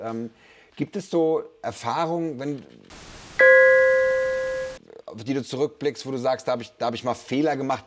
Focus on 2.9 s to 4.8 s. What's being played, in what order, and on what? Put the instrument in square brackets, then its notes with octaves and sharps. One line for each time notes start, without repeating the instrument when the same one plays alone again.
[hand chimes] C5 G#6 B6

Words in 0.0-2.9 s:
Ähm, gibt es so Erfahrungen, wenn,